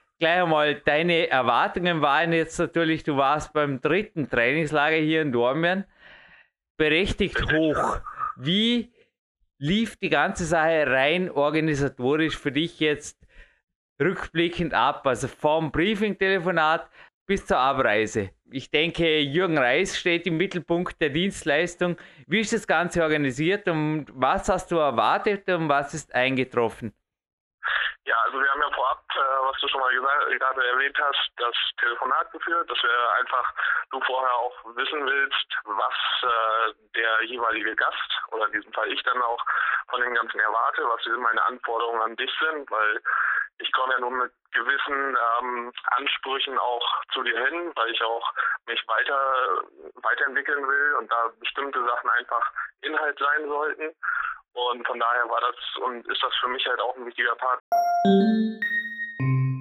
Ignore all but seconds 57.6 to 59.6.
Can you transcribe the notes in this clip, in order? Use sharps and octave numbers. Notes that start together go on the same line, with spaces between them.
F5
G3
A3
A#6
C3